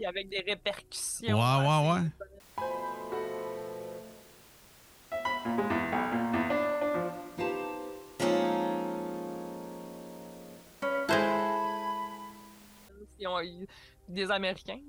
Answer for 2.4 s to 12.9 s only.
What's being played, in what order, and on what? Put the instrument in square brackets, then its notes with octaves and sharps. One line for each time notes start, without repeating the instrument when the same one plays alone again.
[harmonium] B2 F3 A3 [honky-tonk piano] C5 B5 [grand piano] G#5
[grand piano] F#4 A4 F#5
[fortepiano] E5
B5
A#2
G#3
E2
B1
A#2
E2
D4
D4
F3
[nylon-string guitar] B3 D#4 F4 G4 C5 A5
[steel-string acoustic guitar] F3 G#3 A#3 C#4 D#4 A4
[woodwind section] G2 B5 [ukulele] C#4
[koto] G#3 C5 F#5 [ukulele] E4 A4 [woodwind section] G#5 B5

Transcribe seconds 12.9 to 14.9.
Ils ont- ils- des Américains.